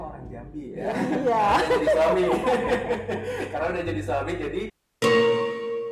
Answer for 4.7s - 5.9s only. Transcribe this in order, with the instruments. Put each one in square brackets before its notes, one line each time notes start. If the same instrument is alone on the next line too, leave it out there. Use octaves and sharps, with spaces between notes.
[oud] A#4 C#5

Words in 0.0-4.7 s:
orang Jambi ya. iya Karena jadi suami. Karena udah jadi suami, jadi